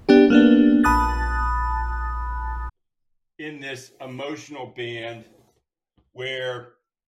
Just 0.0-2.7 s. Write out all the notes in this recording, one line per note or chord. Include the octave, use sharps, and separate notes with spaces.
B3 D4 G4
A#3 B3 D4
A#1 A5 B5 D#6 F#6 A6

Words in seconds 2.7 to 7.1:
in this emotional band where,